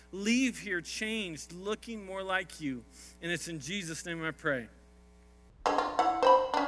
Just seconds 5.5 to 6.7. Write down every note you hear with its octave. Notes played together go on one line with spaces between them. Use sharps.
D3 G#3
F4
E4 F#5
C5 G5 B5
C#4 D4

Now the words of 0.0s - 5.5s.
leave here changed, looking more like you. And it's in Jesus' name I pray.